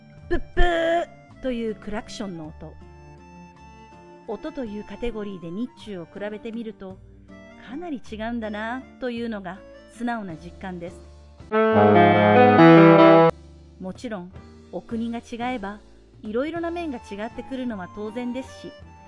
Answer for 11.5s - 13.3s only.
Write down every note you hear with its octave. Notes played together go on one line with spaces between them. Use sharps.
A3
G#2
F3
G#2
B3
E3
G3
E3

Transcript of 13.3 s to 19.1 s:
もちろんお国が違えばいろいろな面が違ってくるのは当然ですし、